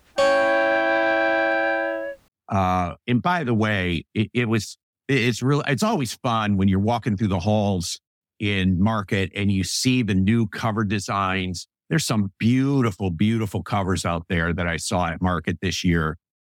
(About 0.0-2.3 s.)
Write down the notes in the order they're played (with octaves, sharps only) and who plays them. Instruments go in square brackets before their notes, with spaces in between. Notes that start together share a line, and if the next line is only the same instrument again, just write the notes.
[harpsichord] C#4 [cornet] E4 [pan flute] C#5 [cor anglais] G5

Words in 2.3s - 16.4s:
Uh, and by the way, it, it was, it's really, it's always fun when you're walking through the halls in market and you see the new cover designs. There's some beautiful, beautiful covers out there that I saw at market this year.